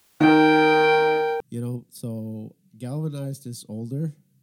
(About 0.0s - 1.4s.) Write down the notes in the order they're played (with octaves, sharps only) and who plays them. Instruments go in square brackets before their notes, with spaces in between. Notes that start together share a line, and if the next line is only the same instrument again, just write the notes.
[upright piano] D#3 [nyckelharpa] A#4 G5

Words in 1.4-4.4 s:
You know, so galvanized is older,